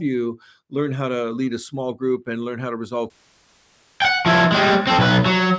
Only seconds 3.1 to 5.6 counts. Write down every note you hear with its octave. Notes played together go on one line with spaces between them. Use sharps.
F#5 G5
F3 E4
G3 G#3
C4 A4
B1 B4
F#3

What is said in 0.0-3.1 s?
you learn how to lead a small group and learn how to resolve